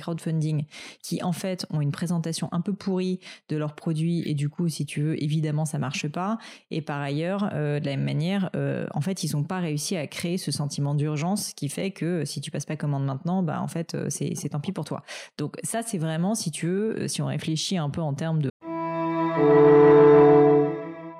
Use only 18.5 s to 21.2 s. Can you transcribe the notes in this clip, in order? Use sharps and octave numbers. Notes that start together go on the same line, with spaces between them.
E3 E4
D3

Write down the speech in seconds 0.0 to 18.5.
crowdfunding, qui en fait ont une présentation un peu pourrie de leurs produits et du coup, si tu veux, évidemment, ça marche pas. Et par ailleurs, euh, de la même manière, euh, en fait, ils ont pas réussi à créer ce sentiment d'urgence qui fait que si tu passes pas commande maintenant, bah en fait, c'est tant pis pour toi. Donc ça, c'est vraiment, si tu veux, si on réfléchit un peu en termes de,